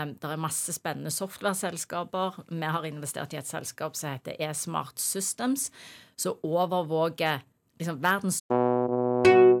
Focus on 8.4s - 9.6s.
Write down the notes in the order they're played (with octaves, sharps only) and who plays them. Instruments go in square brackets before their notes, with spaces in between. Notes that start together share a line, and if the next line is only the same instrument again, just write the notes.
[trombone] B2
B2
[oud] F#4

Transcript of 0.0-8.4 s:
det er masse spennende software-selskaper. Vi har investert i et selskap som heter eSmart Systems, som overvåker liksom, verdens